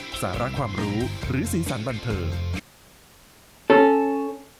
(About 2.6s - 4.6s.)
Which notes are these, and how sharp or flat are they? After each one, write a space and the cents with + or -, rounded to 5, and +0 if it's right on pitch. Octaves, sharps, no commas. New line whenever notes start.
C#4 -5 A4 -5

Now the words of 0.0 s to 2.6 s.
สาระความรู้หรือสีสันบันเทิง